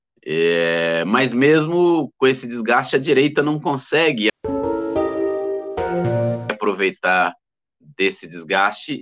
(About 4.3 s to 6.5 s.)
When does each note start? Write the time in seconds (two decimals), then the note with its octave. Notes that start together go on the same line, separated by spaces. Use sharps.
4.44 C#4 A4 C#5
4.63 E4 A#4
4.96 G4 D#5
5.77 F3 A#4 C5 F#5
6.04 A#2 D5